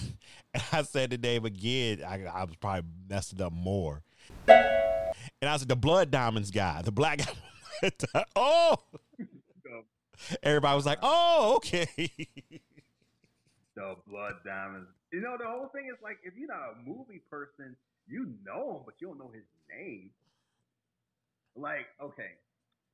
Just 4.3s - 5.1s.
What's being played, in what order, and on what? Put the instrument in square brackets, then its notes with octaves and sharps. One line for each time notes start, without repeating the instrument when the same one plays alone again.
[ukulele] C#5 E5 F#5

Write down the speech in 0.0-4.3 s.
and I said the name again. I, I was probably messed up more.